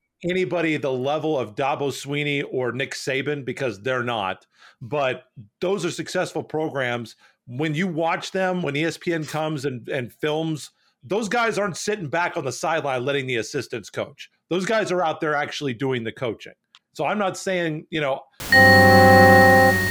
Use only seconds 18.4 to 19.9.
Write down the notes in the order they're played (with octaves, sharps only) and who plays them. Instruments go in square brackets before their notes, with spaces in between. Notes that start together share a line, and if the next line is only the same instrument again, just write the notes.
[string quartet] G2 F#3 [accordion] C4 [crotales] A#6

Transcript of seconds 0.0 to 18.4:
anybody the level of Dabo Swinney or Nick Saban because they're not. But those are successful programs. When you watch them, when ESPN comes and, and films, those guys aren't sitting back on the sideline letting the assistants coach. Those guys are out there actually doing the coaching. So I'm not saying, you know,